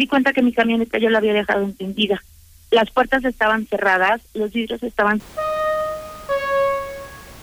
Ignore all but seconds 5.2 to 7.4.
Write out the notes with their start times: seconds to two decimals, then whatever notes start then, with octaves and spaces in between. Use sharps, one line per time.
5.37 D#5
6.29 C#5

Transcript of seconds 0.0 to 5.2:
di cuenta que mi camioneta yo la había dejado encendida. Las puertas estaban cerradas, los vidrios estaban